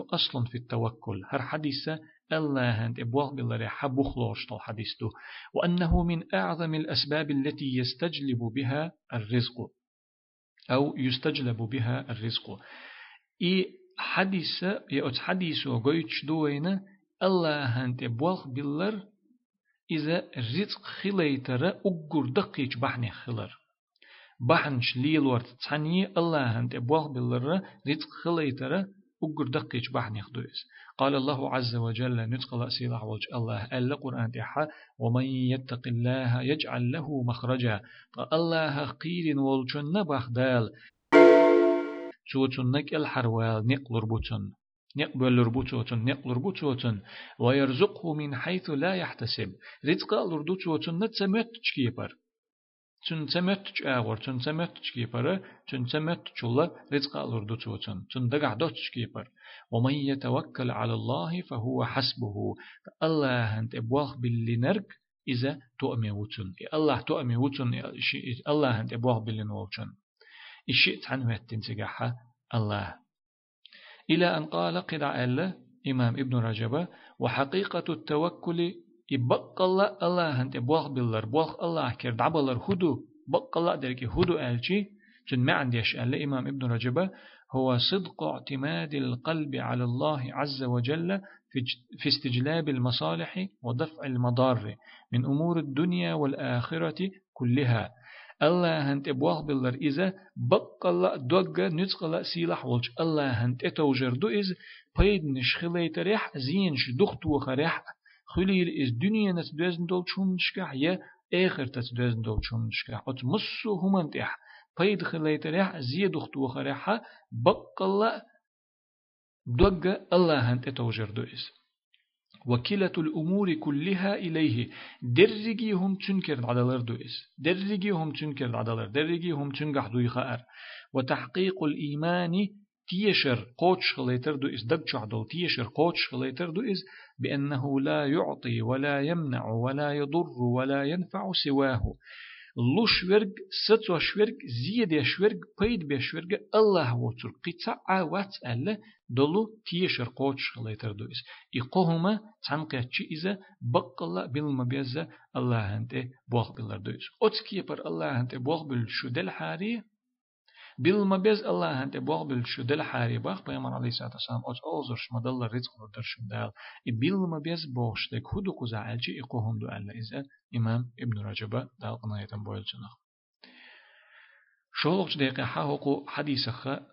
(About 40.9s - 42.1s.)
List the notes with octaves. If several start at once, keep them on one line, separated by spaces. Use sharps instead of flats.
D4 F4 A4 B4 E5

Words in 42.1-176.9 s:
توتنك الحروال نقلر بوتن نقبل ربوتوتن نقل ربوتوتن ويرزقه من حيث لا يحتسب. رزق لردوتوتن نتسمت تشكيبر تن تمت تشاغور تن تمت تشكيبر تن تمت تشولا رزق لردوتوتن تن دقع دوت تشكيبر ومن يتوكل على الله فهو حسبه الله انت ابواخ باللي إذا تؤمي وتن الله تؤمي وتن الله انت ابواخ باللي نوتن الشيء عنه تنتجحها الله إلى أن قال قدع الله إمام ابن رجب وحقيقة التوكل يبقى الله الله أنت بوخ بالله بوخ الله كرد عبالر هدو بقى الله درك هدو ألشي جن ما عنديش قال إمام ابن رجب هو صدق اعتماد القلب على الله عز وجل في استجلاب المصالح ودفع المضار من أمور الدنيا والآخرة كلها الله هنت بواخ بالر إذا بقلا دوغا نتقلا سيلح ولش الله هنت اتوجر دو إز بيد نشخلي تريح زينش دخت وخريح خلير إز دنيا نتدوزن دول شونشكح يا آخر تتدوزن دول شونشكح أت مصو همنتح بيد خلي تريح زي دخت وخريح بقلا دوغا الله هنت اتوجر دو إز وكلة الأمور كلها إليه درجي هم تنكر عدلر دوئس درجي هم تنكر عدلر درجي هم تنقح دوي خائر وتحقيق الإيمان تيشر قوتش خليتر دو إس دبش عدل تيشر قوتش خليتر دو إس بأنه لا يعطي ولا يمنع ولا يضر ولا ينفع سواه. لوش ورق ستو شورق زيد شورق بيد بشورق الله وتر قطع وات ألا دلو تيشر قوتش خليتر دويس إقوهما تنقيتش إذا بقلا بالمبيزة الله أنت بوغ بالر دويس أتكي بر الله أنت بوغ بالشو دل حاري ما بيز الله أنت بوغ بالشو دل حاري باخ بيامر عليه الصلاة والسلام أت أوزرش مدل رزق ردرش دال ما بيز بوغش دك هدو قزعالجي إقوهم دو ألا إذا إمام ابن رجب دال قناية بويل جنخ شولغش دقيقة حاوقو حديثة